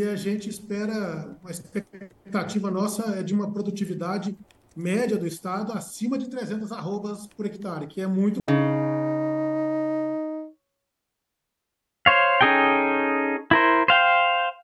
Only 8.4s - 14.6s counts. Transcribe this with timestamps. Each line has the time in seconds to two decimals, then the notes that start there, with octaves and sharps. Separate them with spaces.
8.48 C#3 D#4
12.06 C5 C#5 F5
12.41 C#4 D#4 G#4 A4 G5
13.51 E4 A#4 C5
13.88 C5 F5 G5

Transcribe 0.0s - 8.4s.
a gente espera, a expectativa nossa é de uma produtividade média do estado acima de 300 arrobas por hectare, que é muito